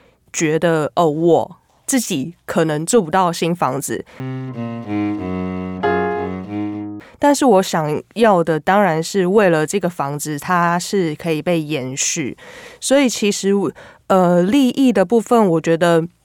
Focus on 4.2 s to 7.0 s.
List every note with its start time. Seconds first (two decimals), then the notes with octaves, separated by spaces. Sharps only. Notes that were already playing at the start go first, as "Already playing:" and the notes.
Already playing: C3
4.55 A#2
4.87 G#2
5.19 F#2
5.83 F#2 F4 G#4
6.16 F#2
6.48 G#2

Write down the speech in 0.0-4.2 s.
觉得哦，我。自己可能住不到新房子，